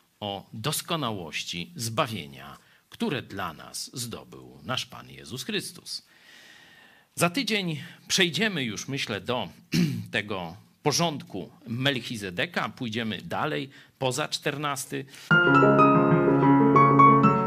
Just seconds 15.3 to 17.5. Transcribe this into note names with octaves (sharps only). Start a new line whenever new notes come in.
F3 F6
C#3
E6
G#3
C#3 D#6
F3
F3
C#3
C#3
A3
C#3 C#6
C#3
C#6
A3
F#3 E6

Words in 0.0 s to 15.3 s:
o doskonałości zbawienia, które dla nas zdobył nasz Pan Jezus Chrystus. Za tydzień przejdziemy już, myślę, do tego porządku Melchizedeka, pójdziemy dalej, poza czternasty